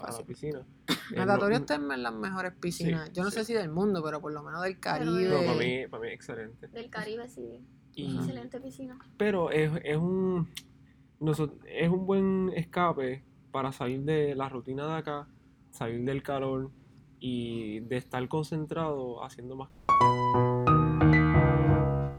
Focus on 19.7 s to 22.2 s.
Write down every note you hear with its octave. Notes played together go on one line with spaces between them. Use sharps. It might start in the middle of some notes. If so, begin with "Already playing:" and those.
C#6
B2 B5
B2
D#2 D#6
D#2
B6
C#2
C#2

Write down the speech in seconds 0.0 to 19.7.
fácil. piscina. Eh, Natatorio no- está en las mejores piscinas, Sí, yo no sí. sé si del mundo, pero por lo menos del Caribe. no, para mí, para mí excelente. Del Caribe, sí. Y- Excelente piscina. Pero es, es un es un buen escape para salir de la rutina de acá, salir del calor y de estar concentrado haciendo más